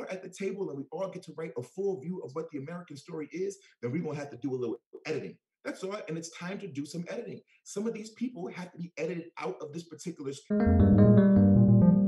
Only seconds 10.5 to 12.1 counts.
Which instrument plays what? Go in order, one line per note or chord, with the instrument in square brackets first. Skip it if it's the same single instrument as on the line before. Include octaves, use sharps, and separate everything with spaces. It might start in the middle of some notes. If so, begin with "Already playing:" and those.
Already playing: [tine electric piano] G#3
A#3
[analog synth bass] F2
[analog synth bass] G2 [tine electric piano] G3
[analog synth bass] G#2
[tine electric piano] G#3
[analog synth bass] A#2
[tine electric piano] G3
[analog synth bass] G2 [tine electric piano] A#3
[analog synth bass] A#2
A#2
F3